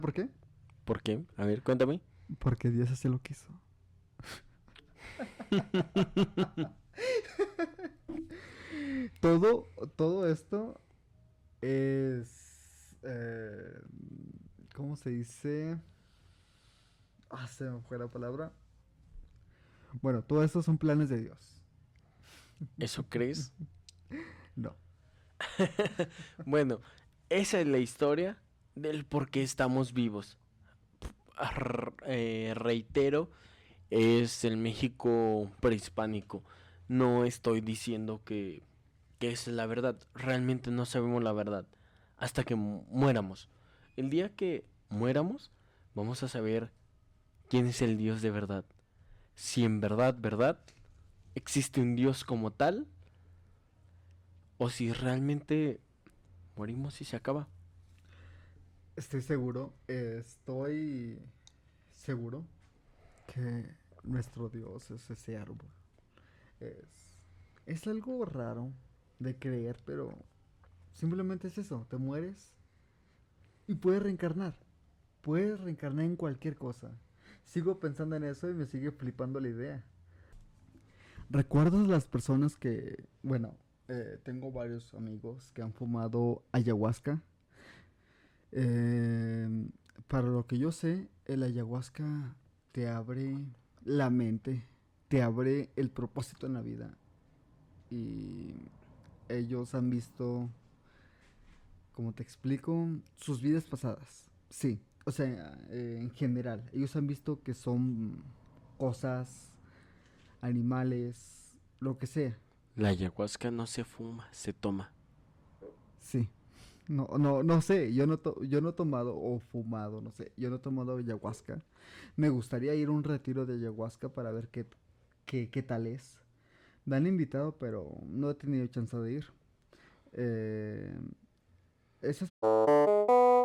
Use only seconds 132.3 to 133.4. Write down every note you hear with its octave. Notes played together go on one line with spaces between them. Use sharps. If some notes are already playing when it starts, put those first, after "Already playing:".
A2
D3
G#3
B3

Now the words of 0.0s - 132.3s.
por qué? ¿Por qué? A ver, cuéntame. Porque Dios así lo quiso. todo, todo esto es... eh, ¿Cómo se dice? Ah, se me fue la palabra. Bueno, todo esto son planes de Dios. ¿Eso crees? No. Bueno, esa es la historia del por qué estamos vivos. Eh, reitero, es el México prehispánico. No estoy diciendo que, que es la verdad. Realmente no sabemos la verdad hasta que mu- muéramos. El día que muéramos, vamos a saber quién es el Dios de verdad. Si en verdad, verdad, existe un Dios como tal, o si realmente morimos y se acaba. Estoy seguro, estoy seguro que nuestro Dios es ese árbol. Es, es algo raro de creer, pero simplemente es eso, te mueres y puedes reencarnar. Puedes reencarnar en cualquier cosa. Sigo pensando en eso y me sigue flipando la idea. ¿Recuerdas las personas que, bueno, eh, tengo varios amigos que han fumado ayahuasca? Eh, para lo que yo sé, el ayahuasca te abre la mente, te abre el propósito en la vida. Y ellos han visto, como te explico, sus vidas pasadas. Sí, o sea, eh, en general, ellos han visto que son cosas, animales, lo que sea. La ayahuasca no se fuma, se toma. Sí. No, no, no sé, yo no, to- yo no he tomado o fumado, no sé, yo no he tomado ayahuasca. Me gustaría ir a un retiro de ayahuasca para ver qué, qué, qué tal es. Me han invitado, pero no he tenido chance de ir. Eh, esas